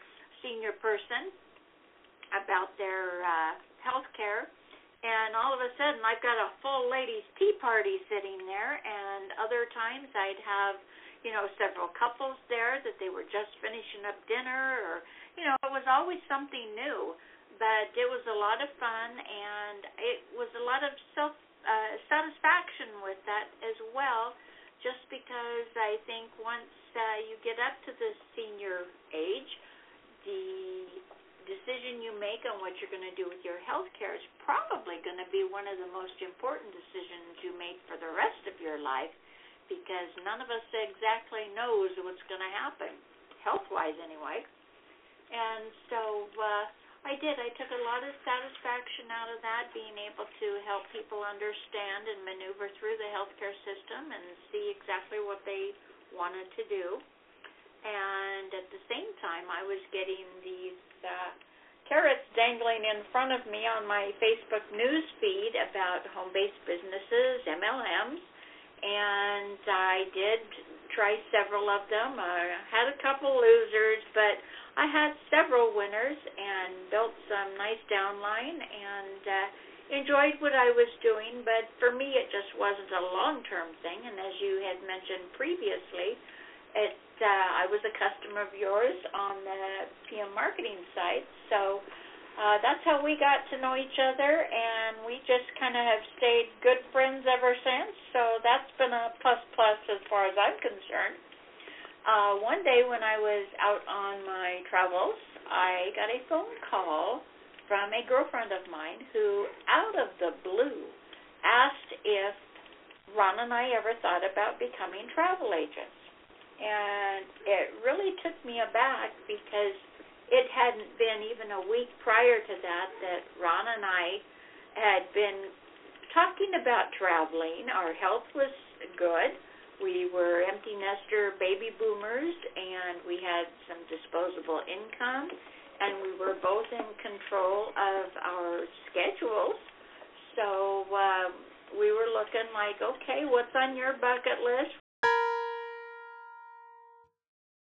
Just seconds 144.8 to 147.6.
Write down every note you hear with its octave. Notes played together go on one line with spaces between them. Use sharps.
A#4 B5 G#6